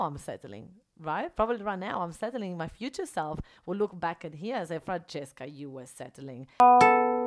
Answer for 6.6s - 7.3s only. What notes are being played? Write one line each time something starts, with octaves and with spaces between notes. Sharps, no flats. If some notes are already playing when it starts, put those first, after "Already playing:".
Already playing: B3
A4